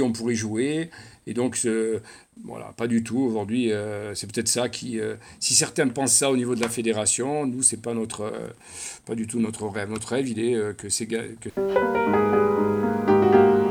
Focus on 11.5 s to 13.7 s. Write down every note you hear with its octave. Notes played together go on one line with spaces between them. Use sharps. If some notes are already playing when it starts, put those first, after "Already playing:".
G3
B4
A#3
A#4
G#2
G#4
G3 G#4
G#2
A#3
G#2 G4
F#4
A#3 G4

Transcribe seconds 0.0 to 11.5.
on pourrait jouer. Et donc, voilà, pas du tout. Aujourd'hui, euh, c'est peut-être ça qui. Euh, si certains pensent ça au niveau de la fédération, nous, c'est pas notre, euh, pas du tout notre rêve. Notre rêve, il est que ces, que